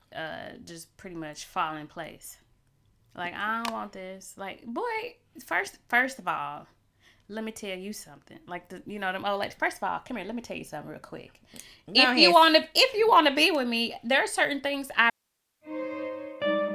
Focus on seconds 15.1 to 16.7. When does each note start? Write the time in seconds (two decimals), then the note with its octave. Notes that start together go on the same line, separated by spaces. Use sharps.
15.65 D#4 C5 C#5
16.42 G3 G#3 D#4 D5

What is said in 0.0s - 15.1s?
uh, just pretty much fall in place. Like I don't want this. Like boy, first first of all, let me tell you something. Like the you know them oh like first of all, come here, let me tell you something real quick. Go if ahead. you want to if you want to be with me, there are certain things I